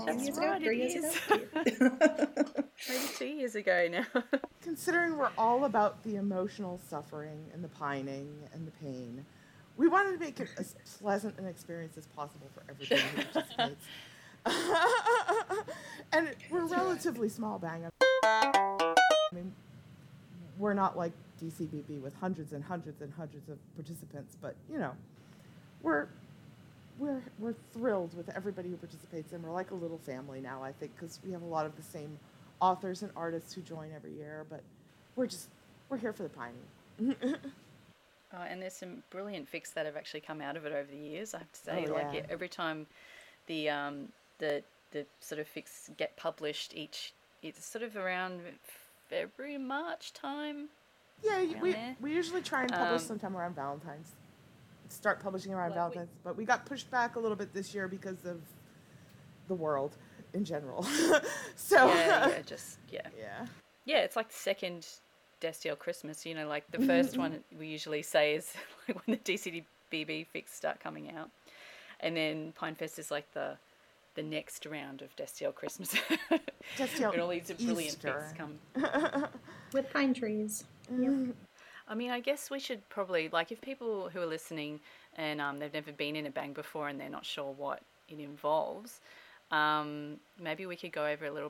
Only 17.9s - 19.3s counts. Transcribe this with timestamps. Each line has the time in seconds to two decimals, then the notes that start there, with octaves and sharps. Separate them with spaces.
18.01 C5
18.23 A3
18.42 C#4
18.54 G3
18.79 E3
18.97 F#5
19.10 D#5